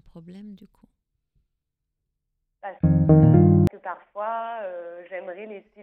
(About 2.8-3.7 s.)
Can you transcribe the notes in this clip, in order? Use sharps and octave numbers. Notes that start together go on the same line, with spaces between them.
F2 D#3
F2 D#3
A#2
G2 F4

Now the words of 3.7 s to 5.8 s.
que parfois, euh, j'aimerais laisser